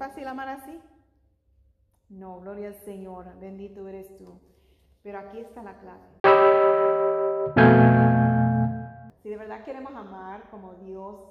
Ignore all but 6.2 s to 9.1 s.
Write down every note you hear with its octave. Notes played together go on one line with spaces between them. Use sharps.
G4 C#5 D#5 B5 E6
F2 B2 A3 F5 G#5 G6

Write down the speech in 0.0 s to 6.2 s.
fácil amar así? No, gloria al Señor, bendito eres tú. Pero aquí está la clave.